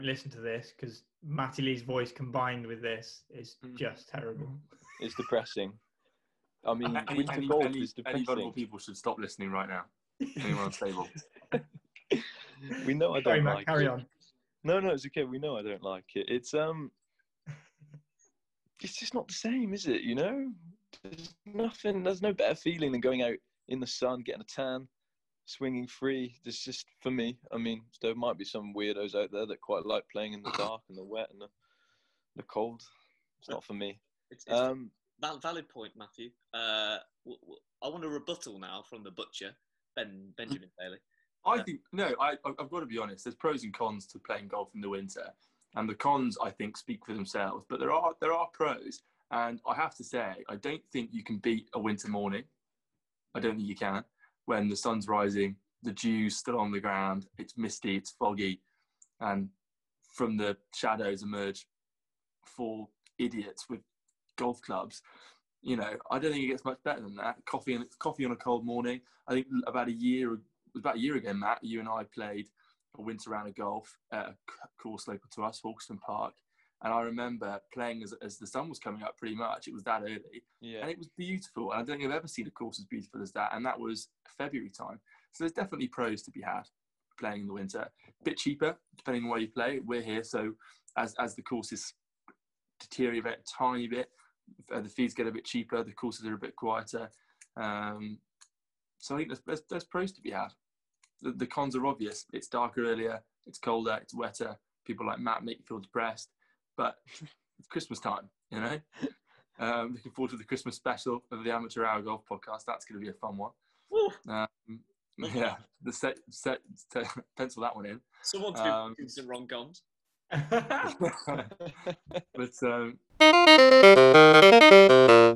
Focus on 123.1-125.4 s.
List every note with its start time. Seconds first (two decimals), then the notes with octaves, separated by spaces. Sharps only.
123.21 D#4
123.33 F4
123.46 D#4
123.58 C4
123.71 C4
123.83 G3
123.96 C3
124.14 D#3
124.33 D#3
124.42 G3
124.51 A#3
124.61 D#4
124.71 G3
124.89 C3
125.08 A#2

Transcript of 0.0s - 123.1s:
listen to this because Matty Lee's voice combined with this is Mm. just terrible. it's depressing. I mean, Any, winter any, golf any, is any vulnerable people should stop listening right now. Anyone unstable. We know I don't Matt, like carry it. on. No, no, it's okay. We know I don't like it. It's um, it's just not the same, is it? You know, there's nothing. There's no better feeling than going out in the sun, getting a tan, swinging free. There's just for me. I mean, there might be some weirdos out there that quite like playing in the dark and the wet and the, the cold. It's not for me. It's, it's Um, val- valid point, Matthew. Uh, w- w- I want a rebuttal now from the butcher, Ben Benjamin Bailey. I Yeah. think no. I, I- I've got to be honest. There's pros and cons to playing golf in the winter, and the cons I think speak for themselves. But there are there are pros, and I have to say I don't think you can beat a winter morning. I don't think you can when the sun's rising, the dew's still on the ground, it's misty, it's foggy, and from the shadows emerge four idiots with golf clubs. You know, I don't think it gets much better than that. Coffee and coffee on a cold morning. I think about a year, about a year ago, Matt, you and I played a winter round of golf at a course local to us, Hawkstone Park. And I remember playing as, as the sun was coming up pretty much. It was that early. yeah. And it was beautiful. And I don't think I've ever seen a course as beautiful as that. And that was February time. So there's definitely pros to be had playing in the winter. A bit cheaper, depending on where you play. We're here. So as, as the courses deteriorate a tiny bit, uh, the fees get a bit cheaper, the courses are a bit quieter. Um, so I think there's, there's, there's pros to be had. The, the cons are obvious. It's darker earlier, it's colder, it's wetter. People like Matt make you feel depressed. But it's Christmas time, you know? Um, looking forward to the Christmas special of the Amateur Hour Golf podcast. That's going to be a fun one. Um, yeah, the set, set, set, pencil that one in. Someone's Um, been some wrong cons. but um,